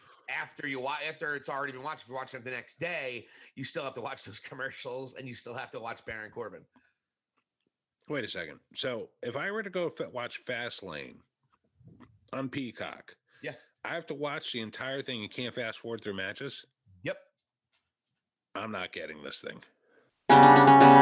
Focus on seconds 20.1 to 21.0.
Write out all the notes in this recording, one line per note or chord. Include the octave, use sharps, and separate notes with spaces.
C#3 G3 B3 C#4
D4
C#4
C#4
C#3 G3 B3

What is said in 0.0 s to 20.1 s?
after you watch, after it's already been watched, if you watch it the next day, you still have to watch those commercials and you still have to watch Baron Corbin. Wait a second. So if I were to go fa- watch Fastlane on Peacock, Yeah. I have to watch the entire thing. You can't fast forward through matches. I'm not getting this thing.